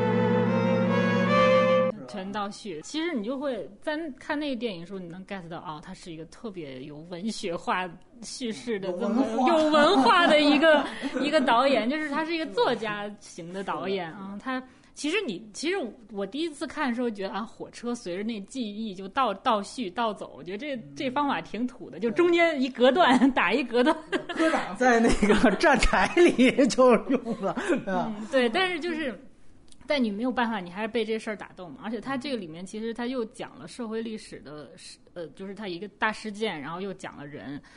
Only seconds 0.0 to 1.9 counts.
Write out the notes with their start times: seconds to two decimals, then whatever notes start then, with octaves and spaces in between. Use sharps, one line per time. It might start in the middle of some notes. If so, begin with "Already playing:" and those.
Already playing: A#2 F#3 A3 A4 B4
0.48 A#4 C5
0.88 B4 C#5
1.29 C5 D5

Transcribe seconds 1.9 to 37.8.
陈道旭。其实你就会在看那个电影的时候，你能 get 到啊，他是一个特别有文学化 叙事的这么有文化的一个一个导演，就是他是一个作家型的导演啊，他。其实你，其实我第一次看的时候觉得啊，火车随着那记忆就倒倒叙倒走，我觉得这这方法挺土的，就中间一隔断打一隔断。科长在那个 站台里就用了，嗯，对，但是就是，但你没有办法，你还是被这事儿打动嘛。而且他这个里面其实他又讲了社会历史的，呃，就是他一个大事件，然后又讲了人，